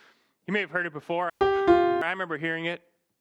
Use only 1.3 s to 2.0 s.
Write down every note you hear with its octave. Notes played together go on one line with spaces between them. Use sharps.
G4
F4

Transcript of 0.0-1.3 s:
You may have heard it before.